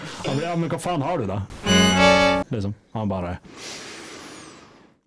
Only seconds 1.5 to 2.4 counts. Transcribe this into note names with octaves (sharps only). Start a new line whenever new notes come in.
F#2 G#3 G#4 F#6
C#4 A4 D5